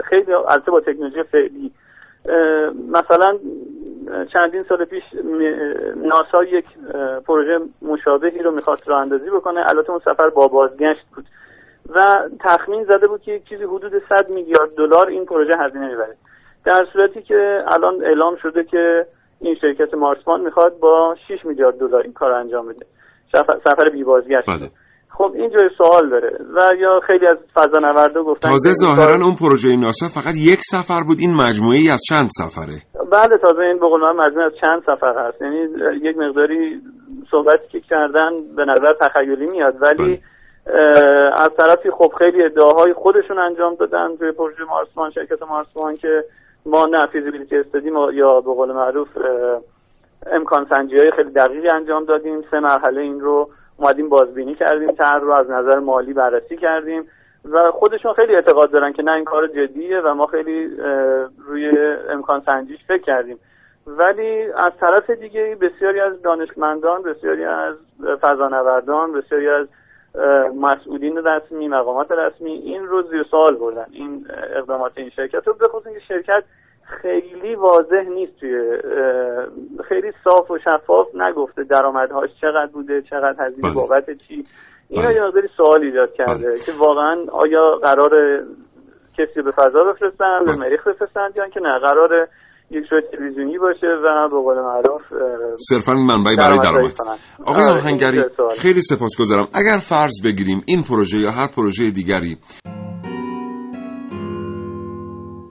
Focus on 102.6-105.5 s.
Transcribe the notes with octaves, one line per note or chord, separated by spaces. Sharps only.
G#2 F3 F5
B3 C#4 F#4 G4 A#4
C#4 C#5 E5
E2 G2 G#3 F4